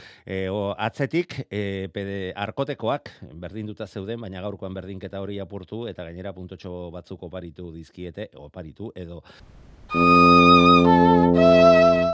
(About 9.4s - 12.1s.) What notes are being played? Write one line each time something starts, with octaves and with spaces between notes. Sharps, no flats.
F2 D#6
A4
E5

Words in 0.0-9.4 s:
E, o, atzetik, e, pede, arkotekoak, berdinduta zeuden, baina gaurkoan berdinketa hori apurtu eta gainera puntotxo batzuk oparitu dizkiete, oparitu edo